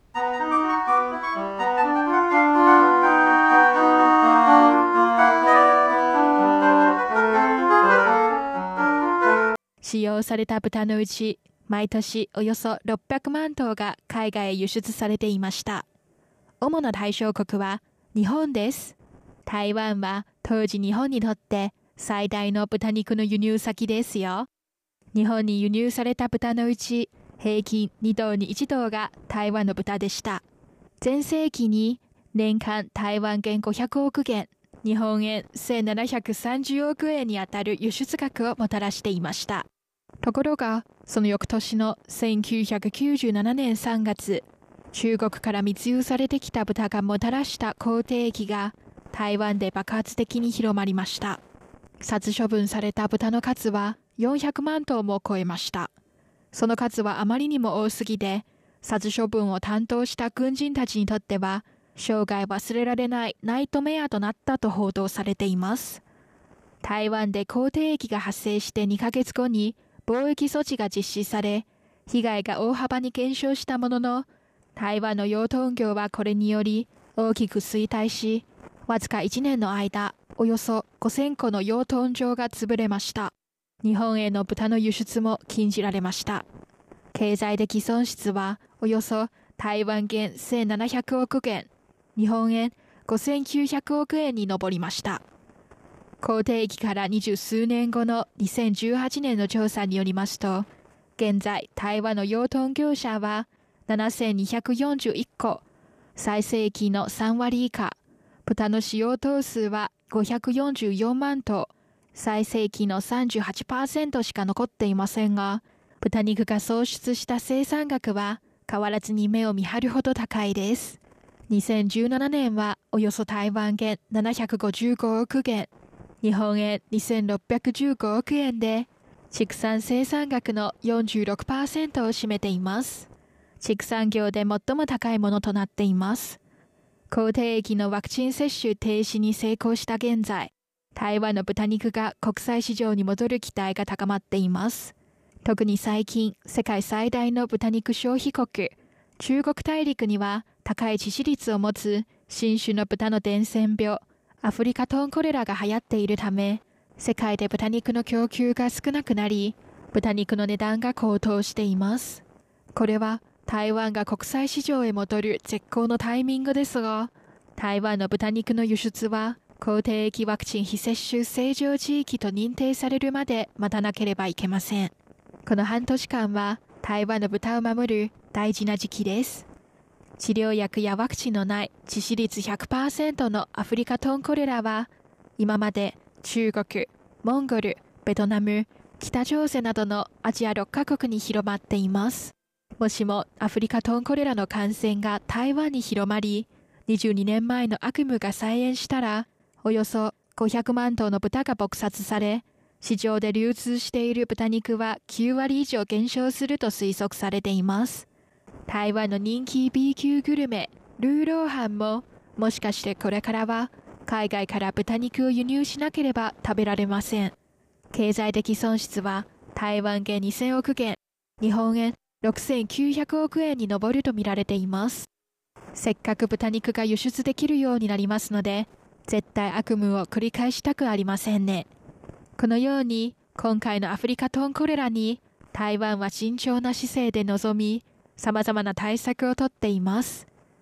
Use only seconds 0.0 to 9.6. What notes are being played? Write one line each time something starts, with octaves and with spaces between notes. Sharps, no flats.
B3 A#5
A#5
D#4
D6
F#4
C#6
B3 D6
E4
C#6
G3
B3 A#5
A5
D4
G5
F4
F#5
D4 F5
F4
F#5
B3
D#4 G5
F#4
B3
D#4
F#4
A#3
D4
F4
A#3
E4 F#5
B3
D#5
D5
E4
B3
D4
G3
D4 C5
C5
F#4
B4
A3
A#4
C4 A4
F4
G#4
G3 C5
B4
A#4
A#3 A4
C#4
F#3
D4 A#4
F4
A3 B4
A#4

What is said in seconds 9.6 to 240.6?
使用された豚のうち、毎年およそ600万頭が海外へ輸出されていました。主な対象国は日本です。台湾は当時日本にとって最大の豚肉の輸入先ですよ。日本に輸入された豚のうち、平均2頭に1頭が台湾の豚でした。前世紀に 年間台湾元500億元、日本円1730億円にあたる輸出額をもたらしていました。ところが、その翌年の1997年3月、中国から密輸されてきた豚がもたらした肯定液が台湾で爆発的に広まりました。殺処分された豚の数は400万頭も超えました。その数はあまりにも多すぎて、殺処分を担当した軍人たちにとっては、生涯忘れられないナイトメアとなったと報道されています。台湾で肯定液が発生して2ヶ月後に 貿易措置が実施され、被害が大幅に減少したものの、台湾の養豚業はこれにより大きく衰退し、わずか1年の間、およそ5000個の養豚場が潰れました。日本への豚の輸出も禁じられました。経済的損失はおよそ台湾元1700億元、日本円 5900億円に上りました。肯定期から二十数年後の2018年の調査によりますと、現在台湾の養豚業者は 7241個、最盛期の3割以下、豚の使用頭数は544万頭、最盛期の38%しか残っていませんが、豚肉が創出した生産額は変わらずに目を見張るほど高いです。2017年はおよそ台湾元755億元、日本円2615億円で、畜産生産額の46%を占めています。畜産業で最も高いものとなっています。抗体液のワクチン接種停止に成功した現在、台湾の豚肉が国際市場に戻る期待が高まっています。特に最近、世界最大の豚肉消費国、中国大陸には高い致死率を持つ新種の豚の伝染病、アフリカトンコレラが流行っているため、世界で豚肉の供給が少なくなり、豚肉の値段が高騰しています。これは台湾が国際市場へ戻る絶好のタイミングですが、台湾の豚肉の輸出は、抗体液ワクチン非接種正常地域と認定されるまで待たなければいけません。この半年間は、台湾の豚を守る大事な時期です。治療薬やワクチンのない致死率100%のアフリカトンコレラは、今まで中国、モンゴル、ベトナム、北朝鮮などのアジア6カ国に広まっています。もしもアフリカトンコレラの感染が台湾に広まり、22年前の悪夢が再演したら、およそ500万頭の豚が撲殺され、市場で流通している豚肉は9割以上減少すると推測されています。台湾の人気 B 級グルメ、ルーローハンも、もしかしてこれからは海外から豚肉を輸入しなければ食べられません。経済的損失は台湾元2000億元、日本円6900億円に上ると見られています。せっかく豚肉が輸出できるようになりますので、絶対悪夢を繰り返したくありませんね。このように、今回のアフリカトンコレラに、台湾は慎重な姿勢で臨み、様々な対策をとっています。